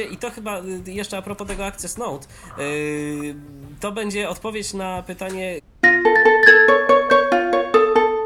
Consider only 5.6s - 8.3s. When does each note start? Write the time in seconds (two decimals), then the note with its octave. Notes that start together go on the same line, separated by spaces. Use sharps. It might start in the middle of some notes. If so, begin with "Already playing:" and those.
5.83 F4 A#6
6.05 A4
6.16 A6
6.25 A4
6.43 A6
6.46 A4 G#6
6.68 C#5
6.89 C#5
7.10 C#5 G6
7.32 F4
7.53 C#5
7.74 A4 D#6
7.96 A4